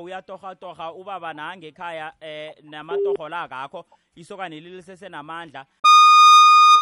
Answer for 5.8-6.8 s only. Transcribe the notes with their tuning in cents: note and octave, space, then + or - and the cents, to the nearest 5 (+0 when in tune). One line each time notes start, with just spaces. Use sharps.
D#6 -20